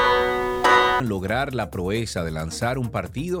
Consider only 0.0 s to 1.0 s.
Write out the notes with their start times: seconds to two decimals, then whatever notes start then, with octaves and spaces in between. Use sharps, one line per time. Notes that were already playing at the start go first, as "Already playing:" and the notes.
Already playing: B2 F#3 B3
0.64 B2 F#3 B3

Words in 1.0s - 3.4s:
en lograr la proeza de lanzar un partido